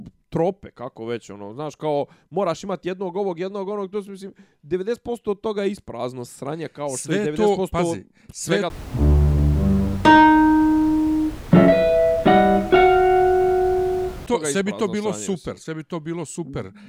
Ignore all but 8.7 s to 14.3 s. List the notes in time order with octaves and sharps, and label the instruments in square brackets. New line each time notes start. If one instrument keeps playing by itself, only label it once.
[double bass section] D2
G2
[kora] D#4
[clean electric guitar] F#3 C#4 F4 A4 D#5 E5
B4 E5
G3 E4 D#5 F#5
F#4 F5 F#5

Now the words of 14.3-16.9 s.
to, toga sve bi to bilo sranje, super, sve bi to bilo super,